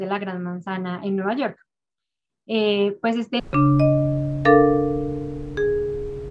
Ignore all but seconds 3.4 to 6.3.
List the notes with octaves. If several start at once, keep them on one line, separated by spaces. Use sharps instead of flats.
C#3 D4
D#5
D4 A4 A#4 F5
G#4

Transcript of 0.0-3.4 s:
de la Gran Manzana en Nueva York. Eh, pues este